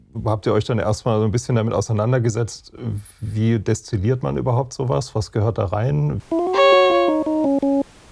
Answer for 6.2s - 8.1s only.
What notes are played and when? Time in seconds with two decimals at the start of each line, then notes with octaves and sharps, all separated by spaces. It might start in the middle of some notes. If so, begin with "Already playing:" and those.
6.31 E4
6.39 F4
6.47 F#4
6.54 G4 C#5
6.72 F#4
6.90 F4
7.08 D#4
7.26 D#4
7.44 C#4
7.62 C#4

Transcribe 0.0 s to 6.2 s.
habt ihr euch dann erstmal so ein bisschen damit auseinandergesetzt, wie destilliert man überhaupt sowas? Was gehört da rein?